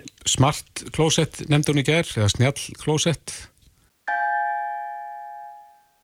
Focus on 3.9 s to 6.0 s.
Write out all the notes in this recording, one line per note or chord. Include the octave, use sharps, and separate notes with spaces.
F5 G#5 G6 A6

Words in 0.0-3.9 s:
Smart klósett í gerð eða snjall klósett